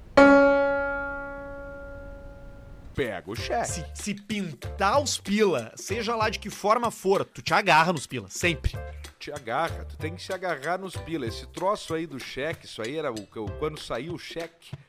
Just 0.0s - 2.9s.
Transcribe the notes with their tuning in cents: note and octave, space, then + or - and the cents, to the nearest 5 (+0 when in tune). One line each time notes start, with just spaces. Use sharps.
C#4 +15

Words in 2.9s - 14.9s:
Pega o cheque. Se, se pintar os pila, seja lá de que forma for, tu te agarra nos pila, sempre. te agarra, tu tem que se agarrar nos pila. Esse troço aí do cheque, isso aí era o que quando saiu o cheque,